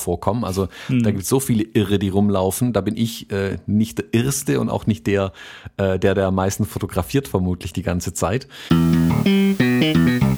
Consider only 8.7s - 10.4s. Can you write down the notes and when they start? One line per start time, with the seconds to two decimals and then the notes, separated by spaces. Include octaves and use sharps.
8.71 E2
8.93 E2
9.09 D1
9.26 G3
9.60 B2
9.81 D#3
9.95 E2
10.06 B2
10.21 C2